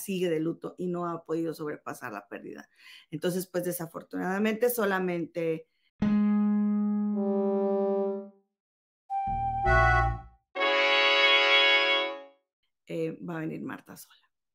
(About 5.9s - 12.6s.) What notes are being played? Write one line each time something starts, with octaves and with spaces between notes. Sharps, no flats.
G#3
G3
G5
D#1
A#1 F#4 E5
C#4 E4 F#4 G#4 C#5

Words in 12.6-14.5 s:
eh, va a venir Marta sola,